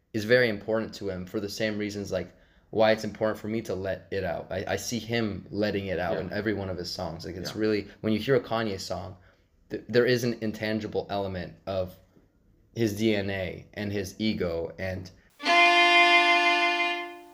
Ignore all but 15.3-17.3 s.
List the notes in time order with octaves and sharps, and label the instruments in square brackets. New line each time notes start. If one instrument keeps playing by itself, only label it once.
[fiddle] D4 F4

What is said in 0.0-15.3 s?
is very important to him for the same reasons like why it's important for me to let it out i, I see him letting it out Yeah. in every one of his songs like it's Yeah. really when you hear a kanye song th- there is an intangible element of his DNA and his ego and